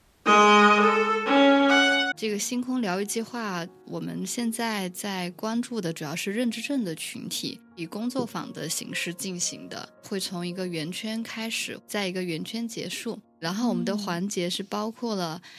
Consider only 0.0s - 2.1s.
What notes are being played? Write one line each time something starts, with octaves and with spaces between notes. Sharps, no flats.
G#3 D#5
A4
C#4
F#5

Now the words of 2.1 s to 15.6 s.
这个星空疗愈计划，我们现在在关注的主要是认知症的群体，以工作坊的形式进行的，会从一个圆圈开始，在一个圆圈结束。然后我们的环节是包括了